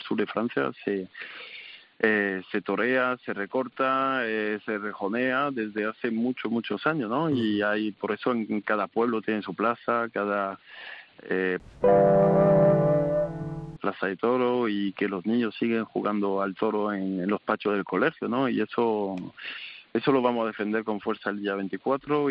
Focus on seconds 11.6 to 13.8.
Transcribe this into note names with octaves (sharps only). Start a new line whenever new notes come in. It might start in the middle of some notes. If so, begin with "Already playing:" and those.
D3 E3 G3 B4 D5 F5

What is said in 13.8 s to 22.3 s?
plaza de toro y que los niños siguen jugando al toro en, en los patios del colegio, ¿no? Y eso eso lo vamos a defender con fuerza el día 24